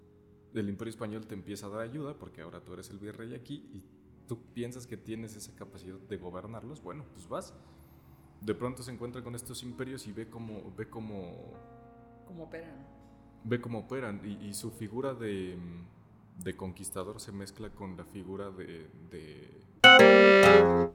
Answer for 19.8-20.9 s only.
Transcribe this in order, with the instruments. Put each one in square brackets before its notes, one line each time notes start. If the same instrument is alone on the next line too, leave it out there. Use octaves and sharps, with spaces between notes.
[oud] C4 [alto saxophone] F#5
[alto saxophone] G3 [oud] A#3
[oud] F2 G#4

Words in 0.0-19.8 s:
el imperio español te empieza a dar ayuda porque ahora tú eres el virrey aquí y tú piensas que tienes esa capacidad de gobernarlos. Bueno, pues vas. De pronto se encuentra con estos imperios y ve cómo, ve cómo, ¿Cómo operan? ve cómo operan. Y, y su figura de, de conquistador se mezcla con la figura de, de